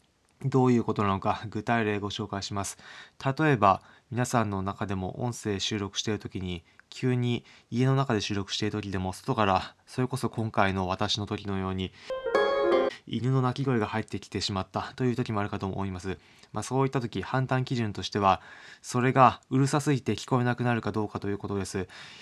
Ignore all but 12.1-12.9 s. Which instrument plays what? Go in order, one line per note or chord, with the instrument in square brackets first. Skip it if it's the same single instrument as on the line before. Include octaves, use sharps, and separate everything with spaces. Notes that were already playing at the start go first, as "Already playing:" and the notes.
Already playing: [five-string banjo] C5
[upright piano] A#4
[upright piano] G#4 [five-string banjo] C#5
[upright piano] F4
[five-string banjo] C4 [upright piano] G4